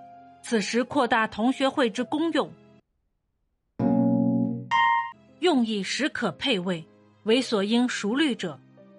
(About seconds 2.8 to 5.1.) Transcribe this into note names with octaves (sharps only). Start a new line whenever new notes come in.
B2 F#3 A#3 C#4
A#5 C6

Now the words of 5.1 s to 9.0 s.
用意实可配位，为所应熟虑者。